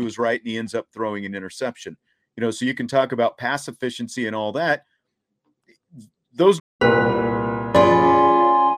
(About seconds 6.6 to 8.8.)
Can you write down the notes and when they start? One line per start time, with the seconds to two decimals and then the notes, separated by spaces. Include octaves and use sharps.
6.81 C2 A#2 B4
7.75 C#4 F4 G#4 D5 G#5 B5 C6